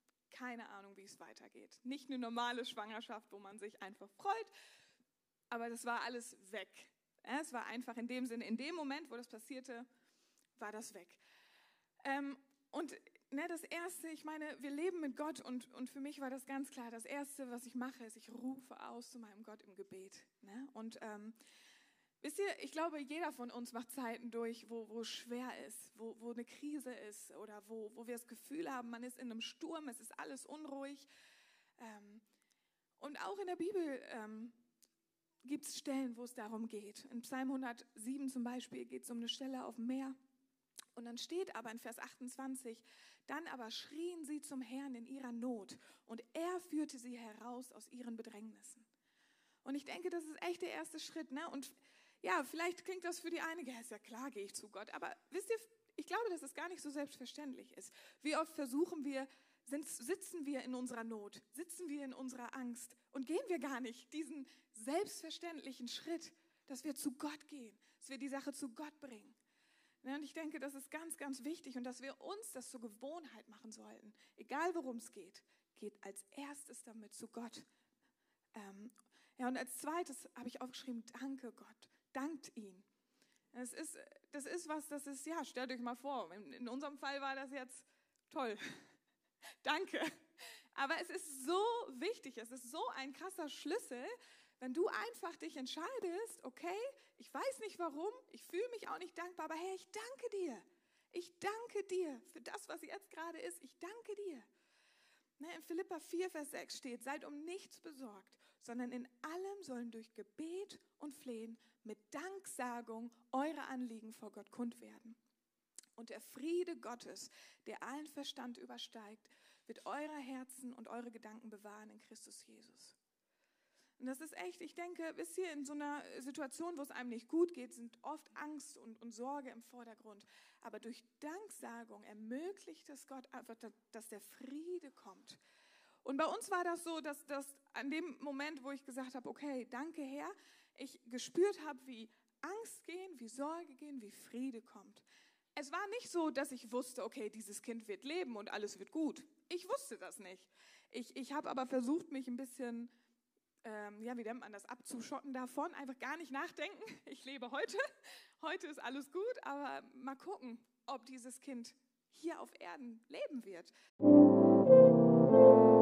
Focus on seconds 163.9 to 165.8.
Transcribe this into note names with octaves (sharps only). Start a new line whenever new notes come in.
A2 G3 C4 D4
E4
C3 E3 A#3 C5
A#2 A3 C4 C5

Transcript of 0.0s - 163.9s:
keine Ahnung, wie es weitergeht. Nicht eine normale Schwangerschaft, wo man sich einfach freut, aber das war alles weg. Es war einfach in dem Sinne, in dem Moment, wo das passierte, war das weg. Ähm, und ne, das Erste, ich meine, wir leben mit Gott und, und für mich war das ganz klar, das Erste, was ich mache, ist, ich rufe aus zu meinem Gott im Gebet. Ne? Und ähm, Wisst ihr, ich glaube, jeder von uns macht Zeiten durch, wo, wo schwer ist, wo, wo eine Krise ist oder wo, wo wir das Gefühl haben, man ist in einem Sturm, es ist alles unruhig. Ähm, und auch in der Bibel ähm, gibt es Stellen, wo es darum geht. In Psalm 107 zum Beispiel geht es um eine Stelle auf dem Meer. Und dann steht aber in Vers 28, dann aber schrien sie zum Herrn in ihrer Not und er führte sie heraus aus ihren Bedrängnissen. Und ich denke, das ist echt der erste Schritt. Ne? Und ja, vielleicht klingt das für die einige, ja, ist ja klar, gehe ich zu Gott. Aber wisst ihr, ich glaube, dass es gar nicht so selbstverständlich ist. Wie oft versuchen wir, sitzen wir in unserer Not, sitzen wir in unserer Angst und gehen wir gar nicht diesen selbstverständlichen Schritt, dass wir zu Gott gehen, dass wir die Sache zu Gott bringen. Und ich denke, das ist ganz, ganz wichtig und dass wir uns das zur Gewohnheit machen sollten. Egal worum es geht, geht als erstes damit zu Gott. Ähm, ja, und als zweites habe ich aufgeschrieben, danke Gott dankt ihn. Das ist, das ist was, das ist, ja, stellt euch mal vor, in, in unserem Fall war das jetzt toll. Danke. Aber es ist so wichtig, es ist so ein krasser Schlüssel, wenn du einfach dich entscheidest, okay, ich weiß nicht warum, ich fühle mich auch nicht dankbar, aber hey, ich danke dir. Ich danke dir für das, was jetzt gerade ist. Ich danke dir. Ne, in Philippa 4, Vers 6 steht, seid um nichts besorgt, sondern in allem sollen durch Gebet und Flehen mit Danksagung eure Anliegen vor Gott kund werden. Und der Friede Gottes, der allen Verstand übersteigt, wird eure Herzen und eure Gedanken bewahren in Christus Jesus. Und das ist echt, ich denke, wisst ihr, in so einer Situation, wo es einem nicht gut geht, sind oft Angst und, und Sorge im Vordergrund. Aber durch Danksagung ermöglicht es Gott einfach, dass der Friede kommt. Und bei uns war das so, dass, dass an dem Moment, wo ich gesagt habe, okay, danke Herr, ich gespürt habe, wie Angst gehen, wie Sorge gehen, wie Friede kommt. Es war nicht so, dass ich wusste, okay, dieses Kind wird leben und alles wird gut. Ich wusste das nicht. Ich, ich habe aber versucht, mich ein bisschen ähm, ja, wie nennt man das, abzuschotten davon, einfach gar nicht nachdenken. Ich lebe heute, heute ist alles gut, aber mal gucken, ob dieses Kind hier auf Erden leben wird.